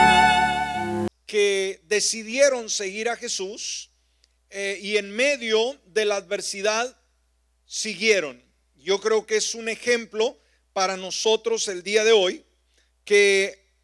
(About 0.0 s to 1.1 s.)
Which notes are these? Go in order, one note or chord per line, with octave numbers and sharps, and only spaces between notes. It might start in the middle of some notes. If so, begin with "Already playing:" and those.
Already playing: D2 D3 F#3 F#5 A5
G#2 F3